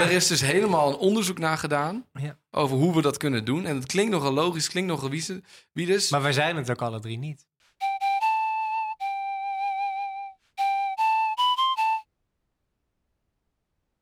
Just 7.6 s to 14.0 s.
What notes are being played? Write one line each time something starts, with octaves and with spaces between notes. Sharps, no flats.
G5
G5
A5
G5
G5
A5
B5
C6
A5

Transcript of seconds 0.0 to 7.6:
er is dus helemaal een onderzoek naar gedaan Ja. over hoe we dat kunnen doen. En het klinkt nogal logisch, klinkt nogal wie, wie dus. Maar wij zijn het ook alle drie niet.